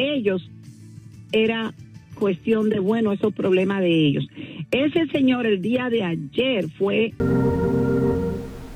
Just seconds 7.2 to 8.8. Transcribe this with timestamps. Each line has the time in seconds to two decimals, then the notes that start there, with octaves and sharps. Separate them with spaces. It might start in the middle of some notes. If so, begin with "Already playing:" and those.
Already playing: F2 C3 G3 A#3 A#4
7.62 F2 C3 G3 A#3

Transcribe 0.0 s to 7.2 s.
ellos era cuestión de, bueno, esos problemas de ellos. Ese señor el día de ayer fue